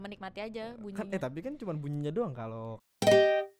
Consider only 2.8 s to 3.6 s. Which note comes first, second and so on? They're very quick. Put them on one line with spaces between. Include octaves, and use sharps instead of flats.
G5 D#5 G4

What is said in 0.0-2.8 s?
menikmati aja bunyinya Kan, eh tapi kan cuma bunyinya doang kalau